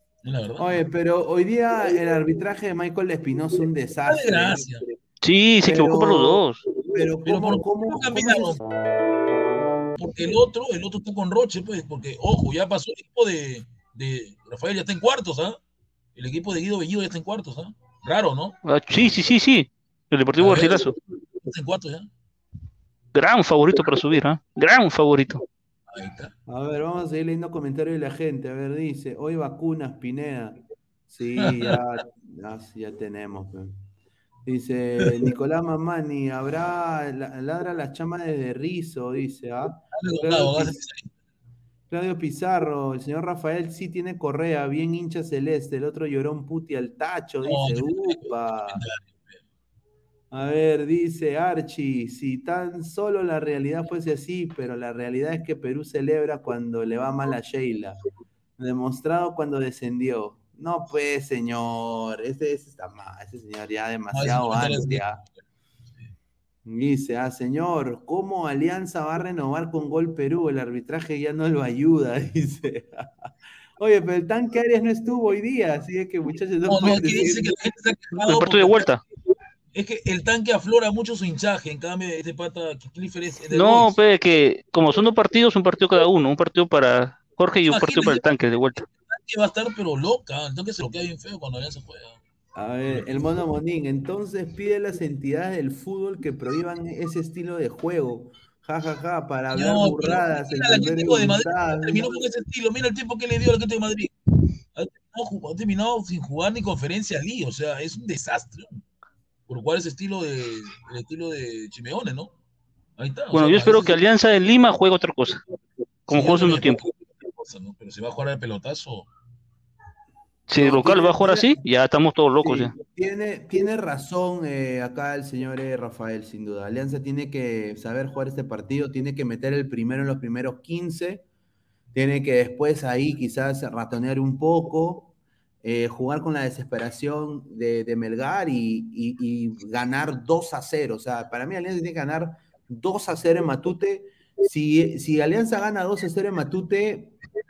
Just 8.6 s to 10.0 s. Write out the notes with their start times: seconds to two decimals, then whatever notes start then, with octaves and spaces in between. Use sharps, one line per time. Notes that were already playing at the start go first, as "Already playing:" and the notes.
Already playing: A2
8.71 B4 E5
8.85 A4 D5
8.99 E4 A4
9.13 G4 B4
9.27 B2 A4 D5
9.56 D3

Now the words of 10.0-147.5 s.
Porque el otro, el otro está con Roche, pues, porque, ojo, ya pasó el equipo de, de Rafael, ya está en cuartos, ¿ah? El equipo de Guido Bellido ya está en cuartos, ¿ah? Raro, ¿no? Ah, sí, sí, sí, sí. El Deportivo. Garcilaso. Está en cuartos ya. Gran favorito para subir, ¿ah? Gran favorito. Ahí está. A ver, vamos a seguir leyendo comentarios de la gente. A ver, dice, hoy vacunas, Pineda. Sí, ya, ya, ya tenemos. Dice Nicolás Mamani, habrá la- ladra las chamas de Rizo, dice, ¿ah? Dale. Claudio Pizarro, el señor Rafael sí tiene correa, bien hincha celeste, el otro lloró un puti al tacho, dice, upa. A ver, dice Archie, si tan solo la realidad fuese así, pero la realidad es que Perú celebra cuando le va mal a Sheila. Demostrado cuando descendió. No, pues, señor, ese, ese está mal, ese señor ya demasiado ya. Dice, ah, señor, ¿cómo Alianza va a renovar con Gol Perú? El arbitraje ya no lo ayuda, dice. Oye, pero el tanque Arias no estuvo hoy día, así es que muchachos no, No, decir- dice que la gente está El partido de vuelta. es que el tanque aflora mucho su hinchaje, en cambio este pata Clifford es de No, pues que como son dos partidos, un partido cada uno. Un partido para Jorge y un partido para el tanque de vuelta. El tanque va a estar pero loca, el tanque se lo queda bien feo cuando Alianza juega. A ver, el mono Monín, entonces pide a las entidades del fútbol que prohíban ese estilo de juego. Ja, ja, ja, para hablar No, burradas. mira Atlético de Madrid, terminó con ese estilo, mira el tiempo que le dio al Atlético de Madrid. Ha terminado, jug- ha terminado sin jugar ni conferencia League, o sea, es un desastre. Por cuál es el estilo de el estilo de Chimeone, ¿no? Ahí está. o Bueno, sea, yo espero ese que Alianza en Lima juegue otra cosa. Como sí, jugó en también tiempo. Pero si va a jugar al pelotazo, Si el local va a jugar así, ya estamos todos locos Sí, ya. tiene, tiene razón eh, acá el señor eh, Rafael, sin duda. Alianza tiene que saber jugar este partido, tiene que meter el primero en los primeros 15, tiene que después ahí quizás ratonear un poco, eh, jugar con la desesperación de, de Melgar y, y- y ganar 2 a 0. O sea, para mí Alianza tiene que ganar 2 a 0 en Matute. Si, si Alianza gana 2 a 0 en Matute.